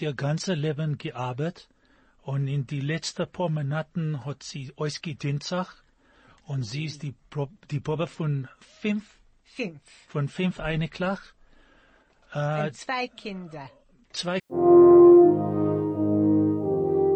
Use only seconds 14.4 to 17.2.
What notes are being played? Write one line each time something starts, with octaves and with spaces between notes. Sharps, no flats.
F2 C3 D#3 F4
G#2 D#3 D#4
G#2 D#3 D#4
F2 D#3 G4